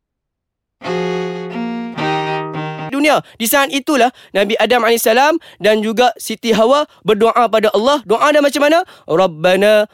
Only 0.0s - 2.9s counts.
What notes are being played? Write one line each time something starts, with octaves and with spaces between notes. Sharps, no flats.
F3 F#4 G#4
A#3
D#3 D#4 G4
D#3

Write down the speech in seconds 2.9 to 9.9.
dunia. Di saat itulah Nabi Adam AS dan juga Siti Hawa berdoa pada Allah. Doa dia macam mana? Rabbana